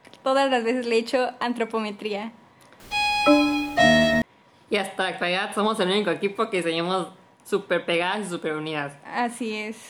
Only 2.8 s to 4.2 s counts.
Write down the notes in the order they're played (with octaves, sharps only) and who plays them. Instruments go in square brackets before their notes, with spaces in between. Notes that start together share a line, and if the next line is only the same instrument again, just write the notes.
[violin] G#5
[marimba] D4 D5 E6
[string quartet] D#2 A#6 [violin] E5 [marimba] F5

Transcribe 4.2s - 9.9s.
y hasta la actualidad somos el único equipo que seguimos súper pegadas y súper unidas. Así es.